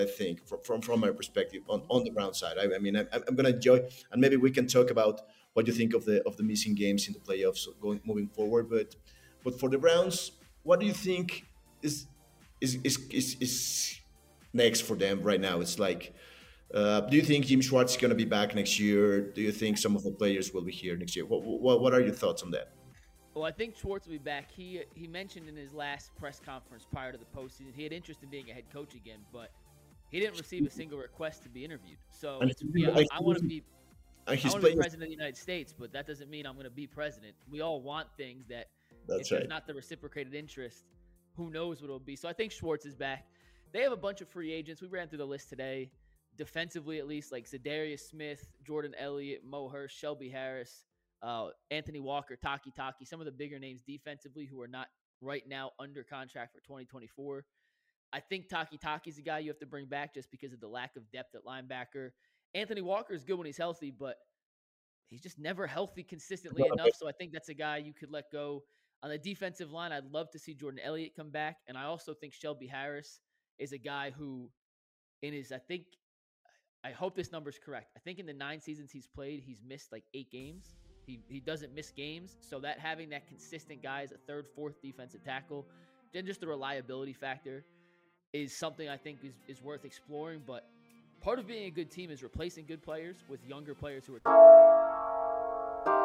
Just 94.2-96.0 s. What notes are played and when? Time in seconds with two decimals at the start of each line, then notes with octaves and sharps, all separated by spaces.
94.25 A#3 C#4 E4 A4
95.86 D#4 G4 C5 F5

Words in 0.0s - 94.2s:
I think from from, from my perspective on, on the Brown side. I, I mean, I, I'm going to enjoy, and maybe we can talk about what you think of the of the missing games in the playoffs going moving forward. But but for the Browns, what do you think is is is is, is next for them right now? It's like. Uh, do you think Jim Schwartz is going to be back next year? Do you think some of the players will be here next year? What, what, what are your thoughts on that? Well, I think Schwartz will be back. He he mentioned in his last press conference prior to the postseason he had interest in being a head coach again, but he didn't receive a single request to be interviewed. So yeah, like- I, want to be I want to be president of the United States, but that doesn't mean I'm going to be president. We all want things that That's if there's right. not the reciprocated interest, who knows what it'll be. So I think Schwartz is back. They have a bunch of free agents. We ran through the list today, defensively at least, like Za'Darius Smith, Jordan Elliott, Mo Hurst, Shelby Harris, uh, Anthony Walker, Takitaki, some of the bigger names defensively who are not right now under contract for 2024. I think Takitaki's the guy you have to bring back just because of the lack of depth at linebacker. Anthony Walker is good when he's healthy, but he's just never healthy consistently enough. So I think that's a guy you could let go. On the defensive line, I'd love to see Jordan Elliott come back. And I also think Shelby Harris is a guy who, in his, I think, I hope this number is correct. I think in the nine seasons he's played, he's missed like eight games. He, he doesn't miss games. So that having that consistent guy as a third, fourth defensive tackle, then just the reliability factor is something I think is, is worth exploring. But part of being a good team is replacing good players with younger players who are